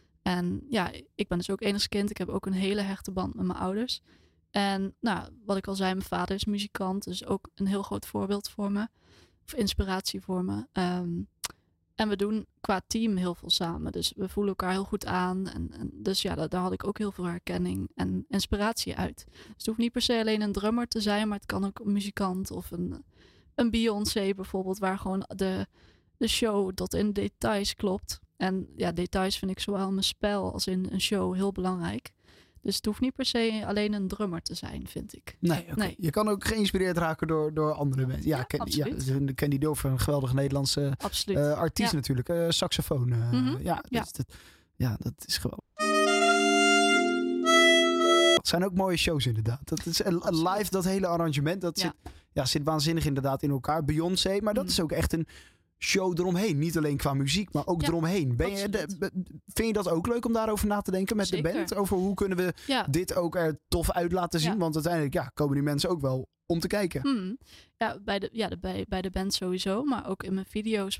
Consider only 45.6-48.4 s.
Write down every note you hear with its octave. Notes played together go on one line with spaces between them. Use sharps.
A3 D4 G4 D#5
D#5
F5
F5
A3 D4 G4
C4 F4 G#4
C4 F4 G#4 E5
F4 A4 D5 E5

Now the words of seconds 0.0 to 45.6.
En ja, ik ben dus ook enigskind. Ik heb ook een hele hechte band met mijn ouders. En nou, wat ik al zei, mijn vader is muzikant. Dus ook een heel groot voorbeeld voor me. Of inspiratie voor me. Ehm, en we doen qua team heel veel samen. Dus we voelen elkaar heel goed aan. En, dus ja, daar, daar had ik ook heel veel herkenning en inspiratie uit. Dus het hoeft niet per se alleen een drummer te zijn. Maar het kan ook een muzikant of een, een Beyoncé bijvoorbeeld. Waar gewoon de, de show tot in details klopt. En ja, details vind ik zowel in mijn spel als in een show heel belangrijk. Dus het hoeft niet per se alleen een drummer te zijn, vind ik. Nee. Nee. je kan ook geïnspireerd raken door, door andere mensen. Ja, Ja, ken, ja, absoluut. Candy een geweldige Nederlandse eh, artiest Ja. natuurlijk. eh, saxofoon. eh, Mhm. ja, dat, Ja. Is, dat, ja, dat is geweldig.